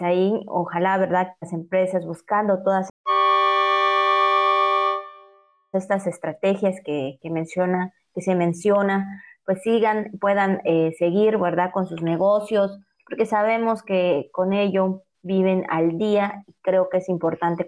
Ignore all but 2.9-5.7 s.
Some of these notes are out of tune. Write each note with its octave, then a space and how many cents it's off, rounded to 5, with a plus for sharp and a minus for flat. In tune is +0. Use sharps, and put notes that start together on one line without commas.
G4 +0 D5 +15 C#6 +0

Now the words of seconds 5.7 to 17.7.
estas estrategias que, que menciona, que se menciona, pues sigan, puedan eh, seguir, ¿verdad? Con sus negocios, porque sabemos que con ello viven al día y creo que es importante,